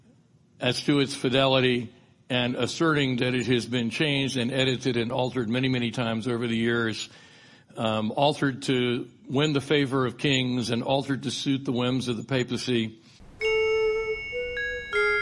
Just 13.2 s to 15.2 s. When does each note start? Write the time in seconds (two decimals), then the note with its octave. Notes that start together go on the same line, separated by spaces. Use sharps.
13.41 A4 C#7 F7
14.32 B4
14.57 G#6
14.93 G#4 F6 C7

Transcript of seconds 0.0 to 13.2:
as to its fidelity and asserting that it has been changed and edited and altered many, many times over the years, um, altered to win the favor of kings and altered to suit the whims of the papacy,